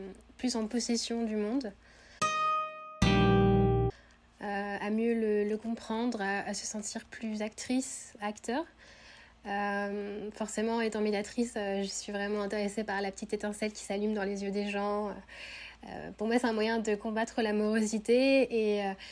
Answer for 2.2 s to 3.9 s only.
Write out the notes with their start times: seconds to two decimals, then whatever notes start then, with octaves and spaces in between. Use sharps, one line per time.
2.22 D#5
3.02 A#1 G2 D#3 E3 G3 G4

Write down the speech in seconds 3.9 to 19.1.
à mieux le, comprendre, à, se sentir plus actrice, acteur. Euh, forcément, étant médiatrice, euh, je suis vraiment intéressée par la petite étincelle qui s'allume dans les yeux des gens. Euh, pour moi, c'est un moyen de combattre l'amorosité et